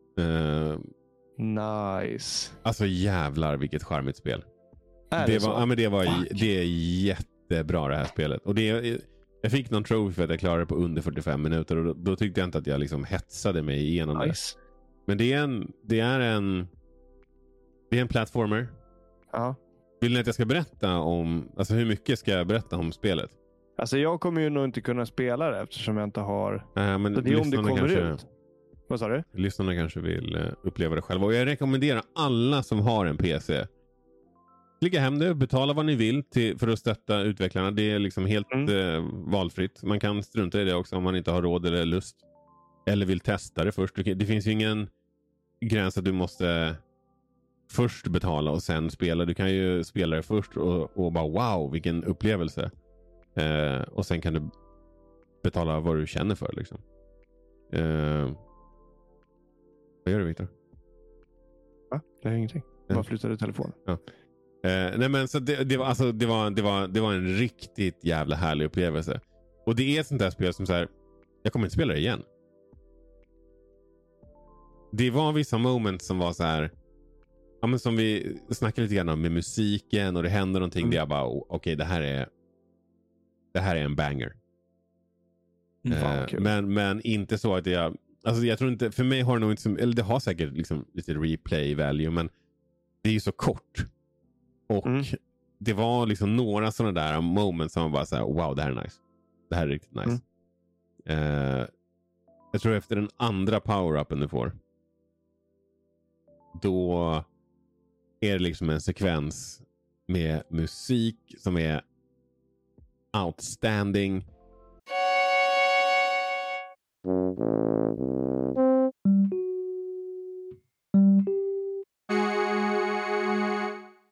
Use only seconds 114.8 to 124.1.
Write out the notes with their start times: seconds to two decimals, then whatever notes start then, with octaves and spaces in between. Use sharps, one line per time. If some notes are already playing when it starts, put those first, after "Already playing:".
114.90 C#5 F#5
117.06 F#2
117.38 A1
117.98 C2
118.56 C4
119.05 G3
119.32 F#4
120.94 G3
121.27 G4
122.09 G#3 F#4 G#4 C#7